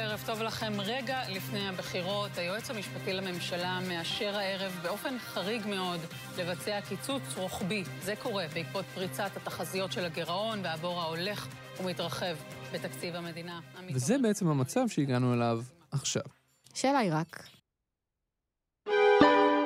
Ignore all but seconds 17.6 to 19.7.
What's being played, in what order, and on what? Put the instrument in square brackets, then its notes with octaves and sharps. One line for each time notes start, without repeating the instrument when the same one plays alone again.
[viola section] G#4 B4 G5
[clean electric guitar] D4 D5 B5